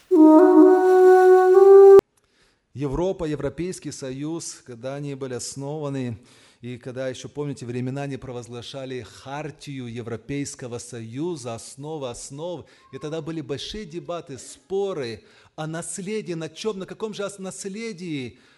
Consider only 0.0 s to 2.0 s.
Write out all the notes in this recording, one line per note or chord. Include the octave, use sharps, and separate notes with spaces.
F#4
D#4
F#4
D#4
F#4
G4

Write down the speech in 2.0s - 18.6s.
Европа, Европейский Союз, когда они были основаны, и когда еще, помните, времена они провозглашали хартию Европейского Союза, основы основ, и тогда были большие дебаты, споры о наследии, на чем, на каком же наследии